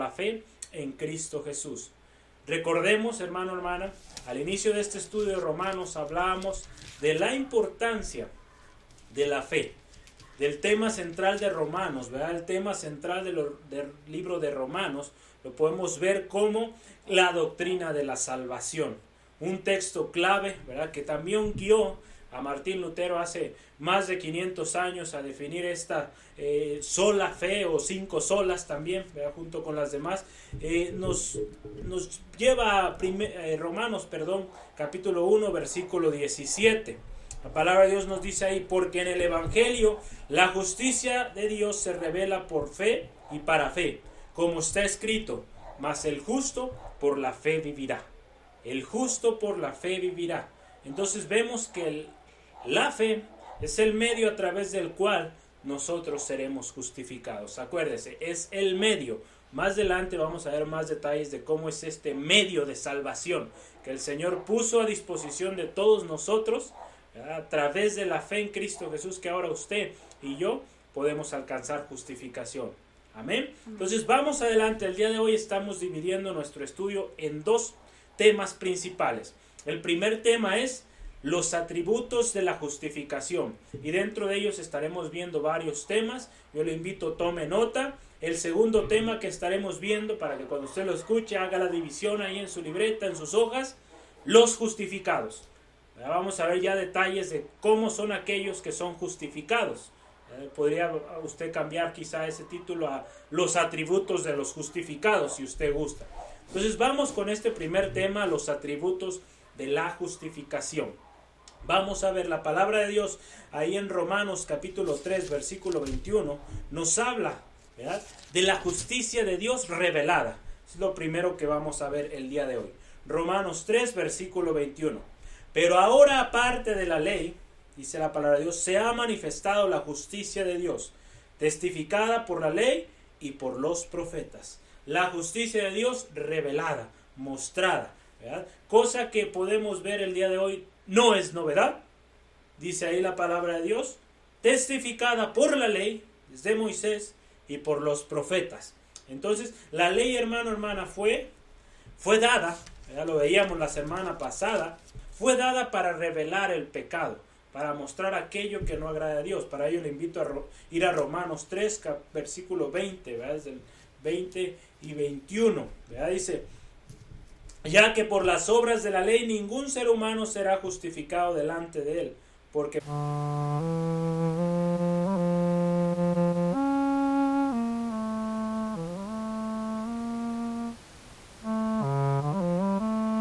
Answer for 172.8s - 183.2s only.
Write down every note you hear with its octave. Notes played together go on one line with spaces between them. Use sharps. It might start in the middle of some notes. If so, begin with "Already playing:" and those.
D3
E3
F3
F3
G3
F3
F3
F3
F3
C#4
A#3
A3
E3
F3
G3
A3
A#3
A3
C#3
D3
G3
F3
G3
A3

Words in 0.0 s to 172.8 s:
la fe en Cristo Jesús. Recordemos, hermano, hermana, al inicio de este estudio de Romanos hablábamos de la importancia de la fe del tema central de Romanos, ¿verdad? El tema central del libro de Romanos lo podemos ver como la doctrina de la salvación. Un texto clave, ¿verdad? Que también guió a Martín Lutero hace más de 500 años a definir esta eh, sola fe o cinco solas también, junto con las demás, eh, nos, nos lleva a eh, Romanos, perdón, capítulo 1, versículo 17 la palabra de Dios nos dice ahí, porque en el Evangelio la justicia de Dios se revela por fe y para fe, como está escrito, mas el justo por la fe vivirá. El justo por la fe vivirá. Entonces vemos que la fe es el medio a través del cual nosotros seremos justificados. Acuérdese, es el medio. Más adelante vamos a ver más detalles de cómo es este medio de salvación que el Señor puso a disposición de todos nosotros a través de la fe en Cristo Jesús que ahora usted y yo podemos alcanzar justificación. Amén. Entonces vamos adelante. El día de hoy estamos dividiendo nuestro estudio en dos temas principales. El primer tema es los atributos de la justificación y dentro de ellos estaremos viendo varios temas. Yo le invito tome nota. El segundo tema que estaremos viendo para que cuando usted lo escuche haga la división ahí en su libreta, en sus hojas, los justificados. Vamos a ver ya detalles de cómo son aquellos que son justificados. Podría usted cambiar quizá ese título a los atributos de los justificados, si usted gusta. Entonces vamos con este primer tema, los atributos de la justificación. Vamos a ver la palabra de Dios ahí en Romanos capítulo 3, versículo 21, nos habla de la justicia de Dios revelada. Es lo primero que vamos a ver el día de hoy. Romanos 3, versículo 21. Pero ahora aparte de la ley, dice la palabra de Dios, se ha manifestado la justicia de Dios, testificada por la ley y por los profetas. La justicia de Dios revelada, mostrada, cosa que podemos ver el día de hoy no es novedad, dice ahí la palabra de Dios, testificada por la ley, desde Moisés y por los profetas. Entonces, la ley, hermano, hermana, fue, fue dada, ya lo veíamos la semana pasada, fue dada para revelar el pecado, para mostrar aquello que no agrada a Dios. Para ello le invito a ir a Romanos 3, versículo 20, ¿verdad? el 20 y 21. ¿verdad? Dice, ya que por las obras de la ley ningún ser humano será justificado delante de él, porque